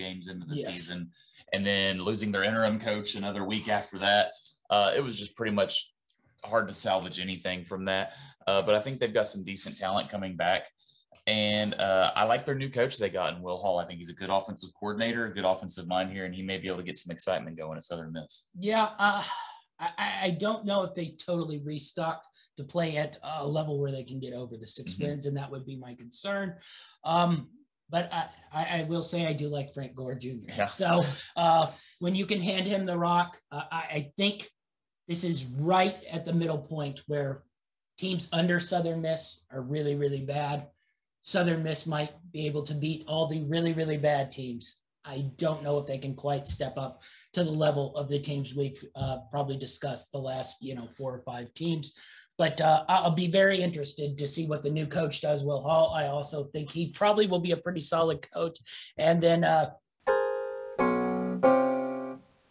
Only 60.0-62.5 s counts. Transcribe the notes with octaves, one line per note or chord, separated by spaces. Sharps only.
G#4 A#4 C5 G#5 A5
B1 F#3 C#4 G#5 C6 C#6
C3 C4 C#4 F4 G4 C6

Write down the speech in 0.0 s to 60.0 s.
games into the Yes. season, and then losing their interim coach another week after that. Uh, it was just pretty much hard to salvage anything from that. Uh, but I think they've got some decent talent coming back. And uh, I like their new coach they got in Will Hall. I think he's a good offensive coordinator, a good offensive mind here, and he may be able to get some excitement going at Southern Miss. Yeah, uh, I, I- don't know if they totally restocked to play at a level where they can get over the 6 Mhm. wins, and that would be my concern. Um, but I, I, I will say I do like Frank Gore Jr. Yeah. So uh, when you can hand him the rock, uh, I, I think this is right at the middle point where teams under Southern Miss are really, really bad. Southern Miss might be able to beat all the really, really bad teams. I don't know if they can quite step up to the level of the teams we've uh, probably discussed the last, you know, four or five teams. But uh, I'll be very interested to see what the new coach does, Will Hall. I also think he probably will be a pretty solid coach. And then, uh,